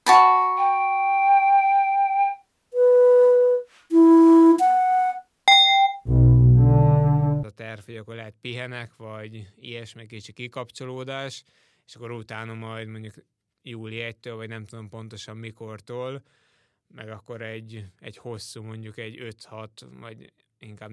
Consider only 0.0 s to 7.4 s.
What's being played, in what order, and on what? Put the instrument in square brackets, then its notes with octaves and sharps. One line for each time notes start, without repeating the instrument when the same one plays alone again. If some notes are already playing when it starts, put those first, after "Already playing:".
[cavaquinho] F#4 A5 B5
[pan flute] G5
[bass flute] B4
E4
F#5
[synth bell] G5
[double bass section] B1
D3